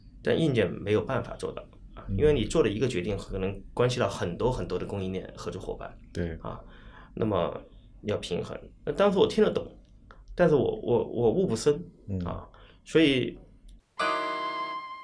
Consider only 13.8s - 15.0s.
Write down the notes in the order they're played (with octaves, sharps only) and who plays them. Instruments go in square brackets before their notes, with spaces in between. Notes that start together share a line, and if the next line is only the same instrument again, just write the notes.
[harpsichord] D#3 F#3 E4 [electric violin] C6 [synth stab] D6 D#6 F#6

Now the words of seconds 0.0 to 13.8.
但硬件没有办法做到，啊，因为你做了一个决定可能关系到很多很多的供应链合作伙伴，对，啊，那么要平衡，那当时我听得懂，但是我我我悟不深，啊。所以，